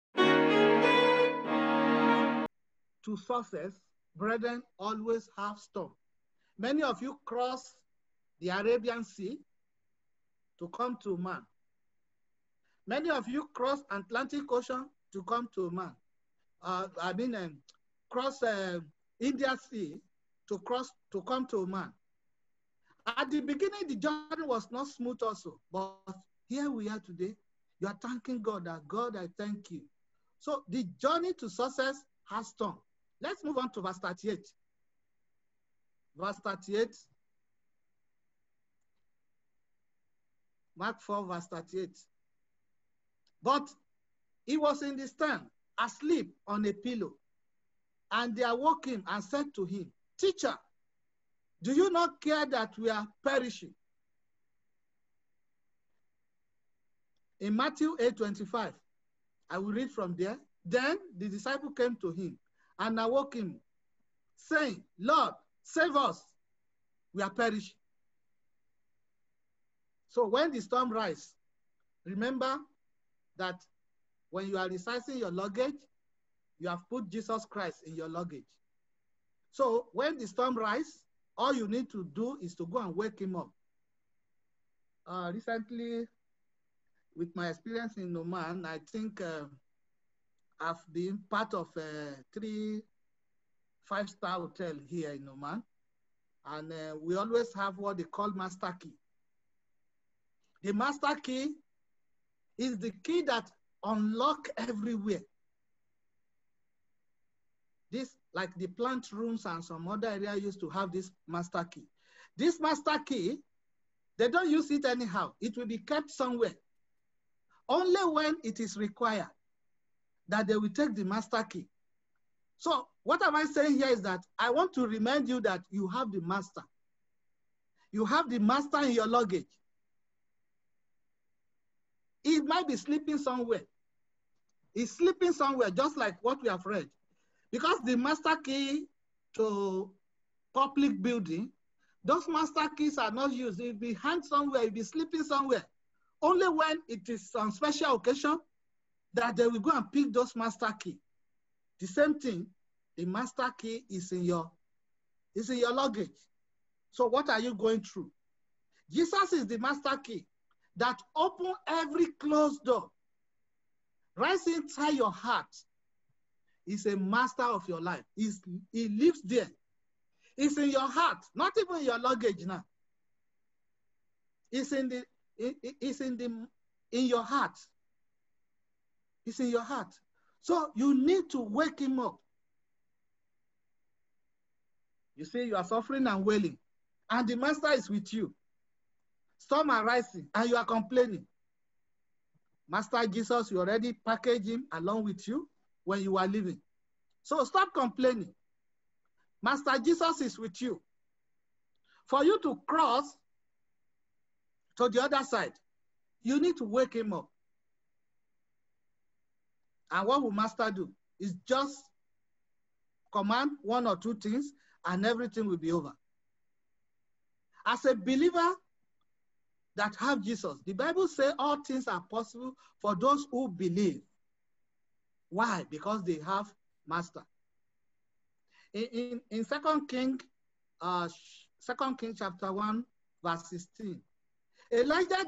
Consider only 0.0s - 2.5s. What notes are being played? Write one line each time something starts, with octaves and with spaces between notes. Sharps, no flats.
D#3 A#3 C#4 F#4
G#4
B4
D#3 A#3 C#4
A#4